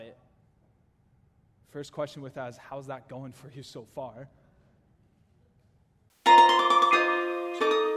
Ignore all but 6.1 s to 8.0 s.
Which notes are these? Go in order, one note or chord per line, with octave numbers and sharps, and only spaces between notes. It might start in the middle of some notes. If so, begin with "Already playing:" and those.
F4 C5 D#5 A#5
A#5
C6
D6
D6
D6
F4 C5 D#5 D#6
D#4 A4 D#5 D6
D#6